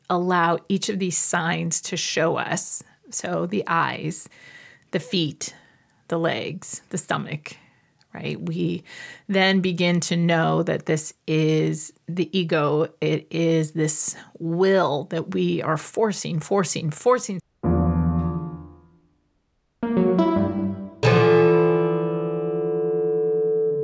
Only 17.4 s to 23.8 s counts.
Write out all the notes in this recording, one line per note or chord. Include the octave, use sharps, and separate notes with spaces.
E2 D3 F3
A#3
F#3
E4
G2
D3 E3 F3